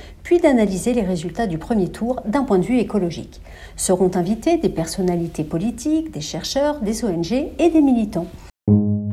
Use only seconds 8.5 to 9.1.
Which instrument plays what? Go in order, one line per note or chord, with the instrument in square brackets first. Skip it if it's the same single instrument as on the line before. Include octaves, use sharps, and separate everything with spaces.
[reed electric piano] G#2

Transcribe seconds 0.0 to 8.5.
puis d'analyser les résultats du premier tour d'un point de vue écologique. Seront invités des personnalités politiques, des chercheurs, des ONG et des militants.